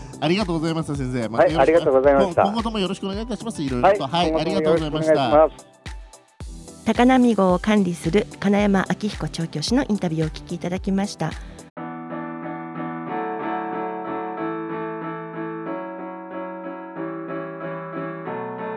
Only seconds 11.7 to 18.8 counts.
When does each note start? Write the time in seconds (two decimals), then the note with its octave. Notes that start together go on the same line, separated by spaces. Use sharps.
11.77 E3 B3 D4
12.10 E3 B3 D4
12.42 E3 B3 D4
12.75 E3 B3 D4
13.06 D3 F#3 A3 E4
13.39 D3 F#3 A3 E4
13.71 D3 F#3 A3 E4
14.04 D3 F#3 A3 E4
14.37 E3 A3 E4
14.69 E3 A3 E4
15.01 E3 A3 E4
15.33 E3 A3 E4
15.66 F#3 C#4 E4
15.98 F#3 C#4 E4
16.31 F#3 C#4 E4
16.63 F#3 C#4 E4
16.96 E3 G3 C#4 E4
17.28 E3 G3 C#4 E4
17.60 E3 G3 C#4 E4
17.92 E3 G3 C#4 E4
18.25 B2 F#3 A3
18.58 B2 F#3 A3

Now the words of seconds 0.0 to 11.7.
ありがとうございました、先生。まはいありがとうございました今後ともよろしくお願いいたします。いろいろと。はい、ありがとうございました。します。高波号を管理する金山明彦調教師のインタビューをお聞きいただきました